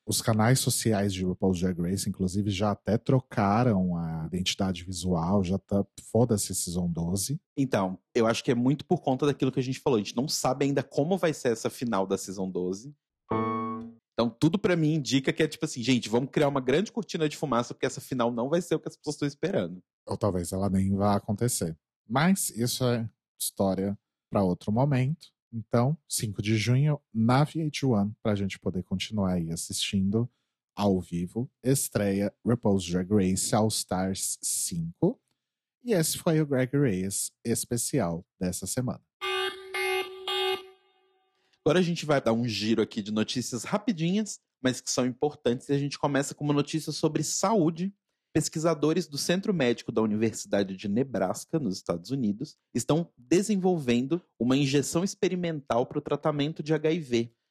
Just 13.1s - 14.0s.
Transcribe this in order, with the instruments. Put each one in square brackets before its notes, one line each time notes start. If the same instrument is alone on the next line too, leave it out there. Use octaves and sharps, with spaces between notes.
[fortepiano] A2 [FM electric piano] A#3 [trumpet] C#6